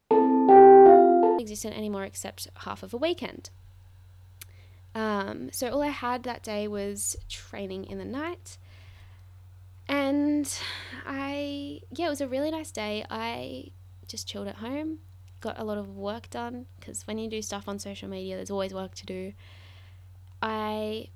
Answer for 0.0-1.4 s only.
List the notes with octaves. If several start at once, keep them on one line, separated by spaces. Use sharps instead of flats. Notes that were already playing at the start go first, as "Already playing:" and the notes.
C4 E4 A4 A5
G4 G5
F4 F5
A4 A5